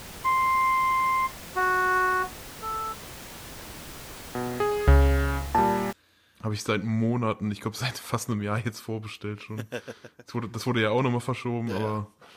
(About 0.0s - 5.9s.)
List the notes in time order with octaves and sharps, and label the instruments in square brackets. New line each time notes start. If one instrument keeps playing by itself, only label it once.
[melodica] C6
F#4
A4
[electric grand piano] B2
G#4
[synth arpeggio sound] C#2 [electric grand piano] C#3
[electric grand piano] A#2 G3 [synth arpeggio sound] A5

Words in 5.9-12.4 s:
Habe ich seit Monaten, ich glaube seit fast einem Jahr jetzt vorbestellt schon. Das wurde, das wurde ja auch nochmal verschoben, aber